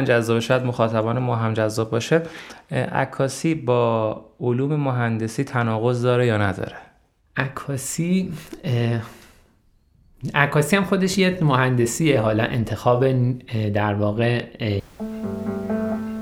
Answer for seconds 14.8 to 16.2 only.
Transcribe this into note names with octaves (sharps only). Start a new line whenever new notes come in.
A3
G2
G2
A3
A3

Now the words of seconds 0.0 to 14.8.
جذاب شاید مخاطبان ما هم جذاب باشه عکاسی با علوم مهندسی تناقض داره یا نداره؟ عکاسی عکاسی هم خودش یه مهندسیه. حالا انتخاب در واقع